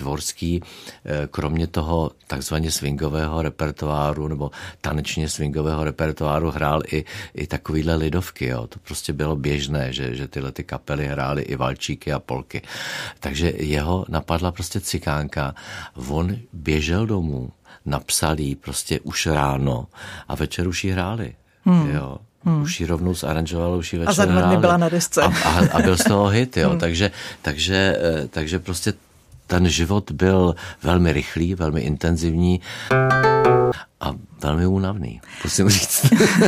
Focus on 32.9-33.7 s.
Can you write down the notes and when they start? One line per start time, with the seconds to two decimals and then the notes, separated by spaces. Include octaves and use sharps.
32.91 C3
33.10 G4
33.23 A4
33.45 B2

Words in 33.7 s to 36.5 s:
a velmi únavný, musím říct.